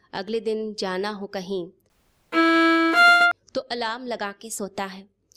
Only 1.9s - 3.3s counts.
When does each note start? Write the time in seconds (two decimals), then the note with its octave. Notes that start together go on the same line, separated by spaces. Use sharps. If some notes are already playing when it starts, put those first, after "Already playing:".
2.33 E4
2.95 F5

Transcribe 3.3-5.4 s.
तो अलार्म लगा के सोता है।